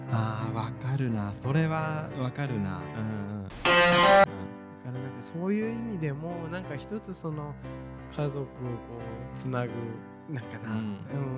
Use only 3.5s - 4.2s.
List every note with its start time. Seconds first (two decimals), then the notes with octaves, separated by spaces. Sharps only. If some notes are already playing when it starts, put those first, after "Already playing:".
3.67 F3
3.93 F3
4.03 G3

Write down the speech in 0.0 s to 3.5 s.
あーわかるな。それはわかるな。うんうん。